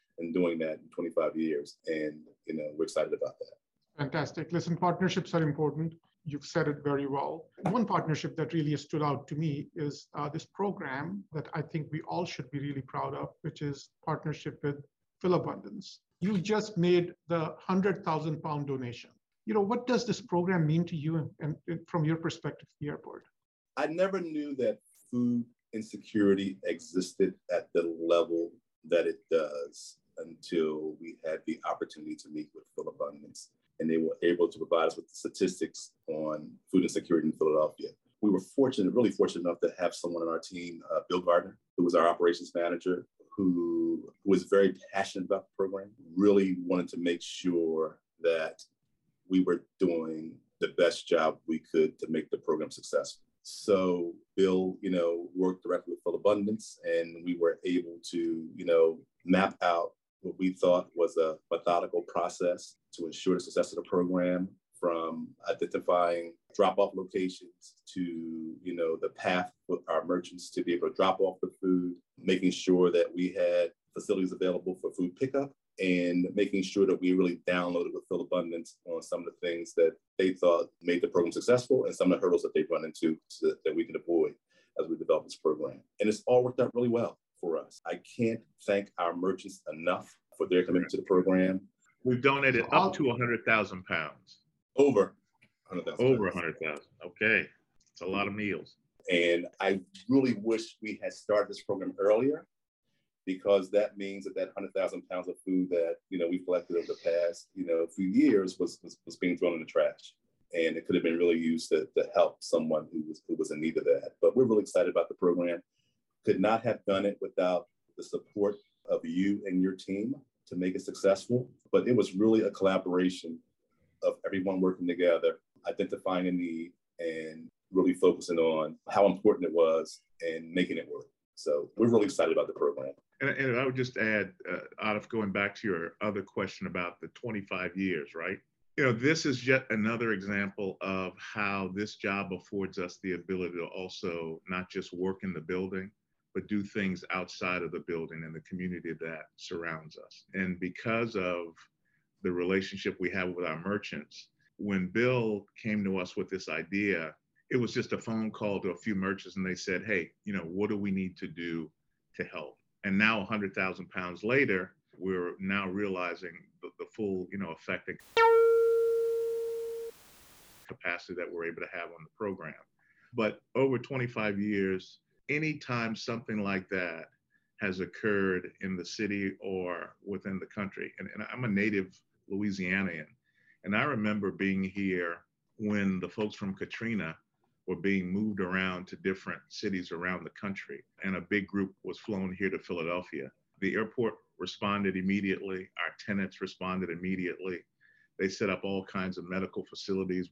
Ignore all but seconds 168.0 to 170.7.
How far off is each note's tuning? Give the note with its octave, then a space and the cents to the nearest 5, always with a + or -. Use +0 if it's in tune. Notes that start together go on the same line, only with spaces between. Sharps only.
A#4 -25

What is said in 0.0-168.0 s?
in doing that in 25 years, and you know we're excited about that. Fantastic. Listen, partnerships are important. You've said it very well. One partnership that really stood out to me is uh, this program that I think we all should be really proud of, which is partnership with Philabundance. You just made the 100,000 pound donation. You know, what does this program mean to you and, and from your perspective, the airport? I never knew that food insecurity existed at the level that it does until we had the opportunity to meet with Philabundance and they were able to provide us with the statistics on food insecurity in Philadelphia. We were fortunate, really fortunate enough to have someone on our team, uh, Bill Gardner, who was our operations manager, who was very passionate about the program, really wanted to make sure that we were doing the best job we could to make the program successful. So Bill, you know, worked directly with Philabundance, and we were able to, you know, map out what we thought was a methodical process to ensure the success of the program from identifying drop-off locations to you know the path for our merchants to be able to drop off the food making sure that we had facilities available for food pickup and making sure that we really downloaded with full Philabundance on some of the things that they thought made the program successful and some of the hurdles that they've run into so that, that we can avoid as we develop this program. And it's all worked out really well for us. I can't thank our merchants enough for their commitment to the program. We've donated up to 100,000 pounds. Over 100,000. Over 100,000. Okay. It's a lot of meals. And I really wish we had started this program earlier because that means that that 100,000 pounds of food that, you know, we collected over the past, you know, few years was, was, was being thrown in the trash. And it could have been really used to, to help someone who was, who was in need of that. But we're really excited about the program. Could not have done it without the support of you and your team to make it successful. But it was really a collaboration of everyone working together, identifying a need and really focusing on how important it was and making it work. So we're really excited about the program. And, and I would just add, uh, out of going back to your other question about the 25 years, right? You know, this is yet another example of how this job affords us the ability to also not just work in the building, but do things outside of the building and the community that surrounds us. And because of the relationship we have with our merchants, when Bill came to us with this idea, it was just a phone call to a few merchants and they said, Hey, you know, what do we need to do to help? And now 100,000 pounds later, we're now realizing the, the, full, you know, effect and